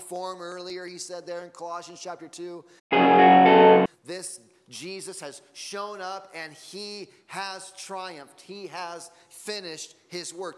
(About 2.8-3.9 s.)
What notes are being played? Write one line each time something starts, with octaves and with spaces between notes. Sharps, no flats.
C#3 F#3 G#4
F#4
A4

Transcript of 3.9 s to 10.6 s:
this Jesus has shown up and he has triumphed. He has finished his work.